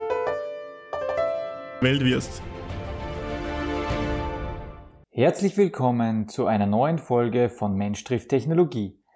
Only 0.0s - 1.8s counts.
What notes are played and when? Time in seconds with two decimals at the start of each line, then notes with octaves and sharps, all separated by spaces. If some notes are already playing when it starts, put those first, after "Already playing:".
Already playing: F4 A4
0.10 B4
0.27 D5
0.93 D5
1.01 C5
1.09 D5
1.17 E5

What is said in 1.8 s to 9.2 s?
Welt wirst. Herzlich willkommen zu einer neuen Folge von Mensch trifft Technologie.